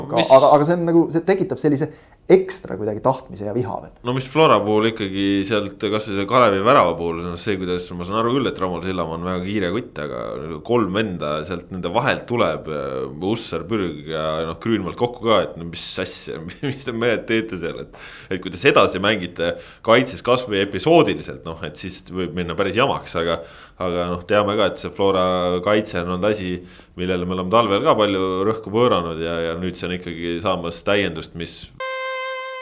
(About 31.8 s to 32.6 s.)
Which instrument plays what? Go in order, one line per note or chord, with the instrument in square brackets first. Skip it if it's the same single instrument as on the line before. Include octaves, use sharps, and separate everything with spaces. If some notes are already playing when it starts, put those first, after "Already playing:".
Already playing: [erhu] C5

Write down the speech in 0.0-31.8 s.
aga mis..., aga, aga see on nagu, see tekitab sellise ekstra kuidagi tahtmise ja viha veel. no mis Flora puhul ikkagi sealt kasvõi see Kalevi värava puhul, noh see, kuidas ma saan aru küll, et Ramal Sillamaa on väga kiire kutt, aga kolm venda sealt nende vahelt tuleb. Ussar, Pürg ja noh, Grünwald kokku ka, et no mis asja, mis te mehed teete seal, et. et kui te sedasi mängite kaitses kasvõi episoodiliselt, noh, et siis võib minna päris jamaks, aga. Aga noh, teame ka, et see Flora kaitse on olnud asi, millele me oleme talvel ka palju rõhku pööranud ja, ja nüüd see on ikkagi saamas täiendust, mis